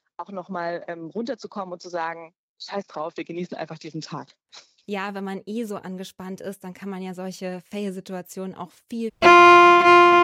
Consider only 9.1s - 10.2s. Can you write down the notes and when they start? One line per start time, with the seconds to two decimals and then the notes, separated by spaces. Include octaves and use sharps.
9.23 F4
9.84 F4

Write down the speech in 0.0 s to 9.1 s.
auch nochmal ähm, runterzukommen und zu sagen, scheiß drauf, wir genießen einfach diesen Tag. Ja, wenn man eh so angespannt ist, dann kann man ja solche Fail-Situationen auch viel,